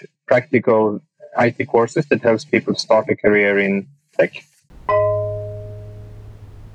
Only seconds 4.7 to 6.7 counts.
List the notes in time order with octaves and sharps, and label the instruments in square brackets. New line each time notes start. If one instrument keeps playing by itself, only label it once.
[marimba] G#2 D#5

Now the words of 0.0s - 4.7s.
practical IT courses that helps people start a career in tech.